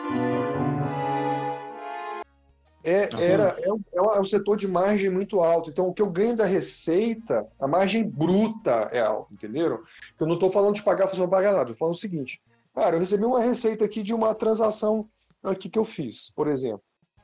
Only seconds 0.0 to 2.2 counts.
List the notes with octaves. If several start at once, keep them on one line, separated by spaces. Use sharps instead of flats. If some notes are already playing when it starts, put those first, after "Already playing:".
Already playing: D4 F4 B4
B2
C#3
B2 D3
B2
C#3 A3 D4 G#4 B4
A3 F4 G#4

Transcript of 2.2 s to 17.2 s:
É, Sim. era, é, um, é um- é um setor de margem muito alto. Então, o que eu ganho da receita, a margem bruta é alta, entenderam? Eu não estou falando de pagar, não pagar nada. Eu estou falando o seguinte. Cara, eu recebi uma receita aqui de uma transação aqui que eu fiz, por exemplo.